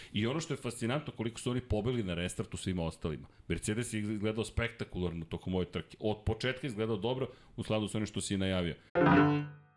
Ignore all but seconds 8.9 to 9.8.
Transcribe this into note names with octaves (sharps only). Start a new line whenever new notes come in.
F3
D3
F2
G2
D3